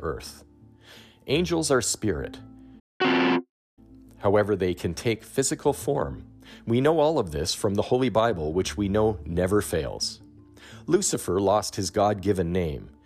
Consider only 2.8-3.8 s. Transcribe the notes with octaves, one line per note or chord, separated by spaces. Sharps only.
C4 F4 F#4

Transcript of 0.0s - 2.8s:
earth. Angels are spirit.